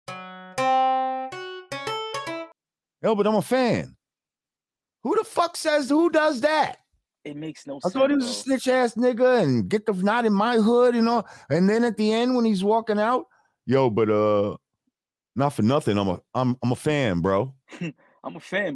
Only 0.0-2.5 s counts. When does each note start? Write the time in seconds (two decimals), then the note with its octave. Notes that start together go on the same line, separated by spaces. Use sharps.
0.08 F#3
0.58 C4
1.32 F#4
1.72 C#4
1.87 A4
2.14 C#5
2.27 E4